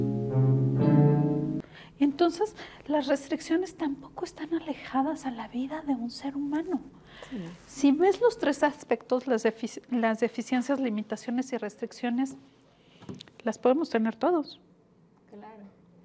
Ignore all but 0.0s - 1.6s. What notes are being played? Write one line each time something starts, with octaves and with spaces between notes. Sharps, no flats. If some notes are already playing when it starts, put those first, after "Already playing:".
Already playing: B2 G#3 C#4 F4 G#4
C3
D3 F3 G#3 C4 D#4